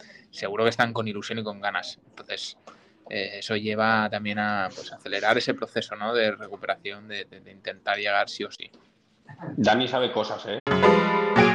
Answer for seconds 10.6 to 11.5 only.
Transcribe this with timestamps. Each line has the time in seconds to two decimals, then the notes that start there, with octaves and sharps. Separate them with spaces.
10.67 F#2 C#3
10.83 F3 G3 G#3 B4
11.36 A#2 F#3 G#4 D7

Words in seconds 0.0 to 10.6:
seguro que están con ilusión y con ganas. Entonces, eh, eso lleva también a pues, acelerar ese proceso ¿no? de recuperación, de, intentar llegar sí o sí. Dani sabe cosas, ¿eh?